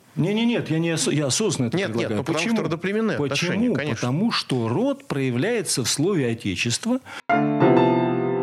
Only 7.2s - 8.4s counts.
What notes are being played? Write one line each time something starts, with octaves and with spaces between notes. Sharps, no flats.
D3 A3 D4 F5
C3 F3 B3 E4 A5
A5